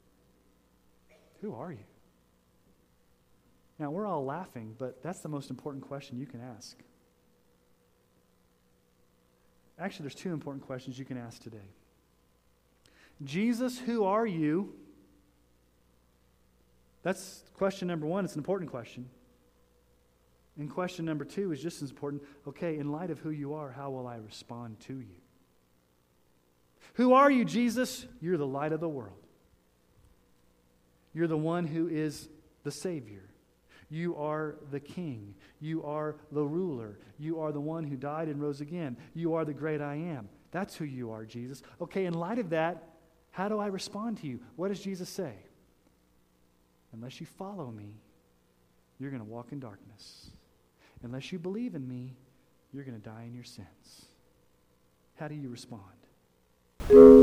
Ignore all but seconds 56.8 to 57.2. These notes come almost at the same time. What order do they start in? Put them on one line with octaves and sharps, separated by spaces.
G#4 C4 B4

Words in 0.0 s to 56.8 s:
Who are you? Now, we're all laughing, but that's the most important question you can ask. Actually, there's two important questions you can ask today. Jesus, who are you? That's question number one. It's an important question. And question number two is just as important. Okay, in light of who you are, how will I respond to you? Who are you, Jesus? You're the light of the world. You're the one who is the Savior. You are the king. You are the ruler. You are the one who died and rose again. You are the great I am. That's who you are, Jesus. Okay, in light of that, how do I respond to you? What does Jesus say? Unless you follow me, you're going to walk in darkness. Unless you believe in me, you're going to die in your sins. How do you respond?